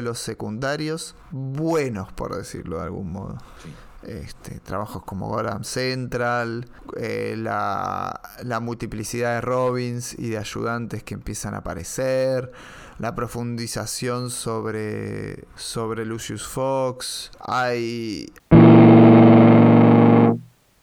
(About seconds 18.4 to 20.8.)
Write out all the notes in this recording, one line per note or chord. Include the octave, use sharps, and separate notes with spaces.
A#2 E3